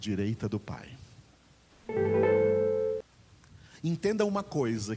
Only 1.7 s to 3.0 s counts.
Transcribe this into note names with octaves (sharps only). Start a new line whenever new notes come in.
G2 E3 A3 A4
G4
A4
G4 B4
A4 C5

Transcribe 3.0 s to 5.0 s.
Entenda uma coisa: